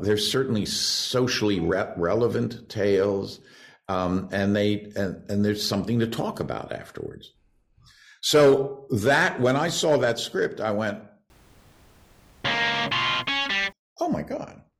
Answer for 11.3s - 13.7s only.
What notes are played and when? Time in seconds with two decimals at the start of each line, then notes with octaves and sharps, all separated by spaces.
12.45 C#2 A#3
12.92 B2 F4
13.28 C#4
13.50 G3